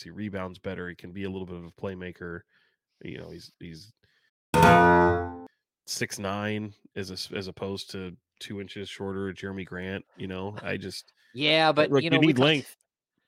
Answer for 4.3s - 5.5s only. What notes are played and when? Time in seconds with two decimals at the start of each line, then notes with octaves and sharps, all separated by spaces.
4.54 E2
4.63 F2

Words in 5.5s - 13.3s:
six nine as a, as opposed to two inches shorter. Jerami Grant. You know, I just Yeah, but look, you know, you we need length.